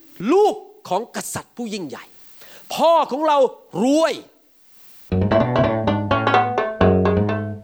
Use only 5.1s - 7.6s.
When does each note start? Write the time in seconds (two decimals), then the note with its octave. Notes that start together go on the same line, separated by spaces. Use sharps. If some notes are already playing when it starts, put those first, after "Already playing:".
5.12 F#2
5.21 G#2
5.31 A2 E4
5.40 B2 D4
5.56 E4
5.58 B2
5.64 A2 D4
5.87 G#2 D4
6.11 A2 C#4
6.27 C#4
6.34 B3
6.58 A3
6.81 F#2 G#3
7.05 G#3
7.17 G#2
7.29 A3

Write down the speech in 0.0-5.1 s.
ลูกของกษัตริย์ผู้ยิ่งใหญ่พ่อของเรารวย